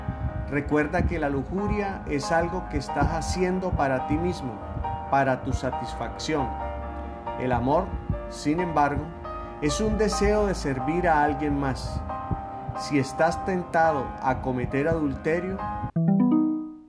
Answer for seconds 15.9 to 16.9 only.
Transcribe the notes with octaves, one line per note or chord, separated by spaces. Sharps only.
E3
G3
B3
D#4